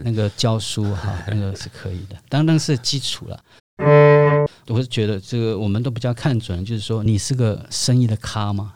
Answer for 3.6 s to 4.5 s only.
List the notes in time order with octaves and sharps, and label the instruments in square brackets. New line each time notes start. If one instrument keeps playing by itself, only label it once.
[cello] D3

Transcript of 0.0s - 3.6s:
那个教书哈， 那个是可以的，当然是基础了。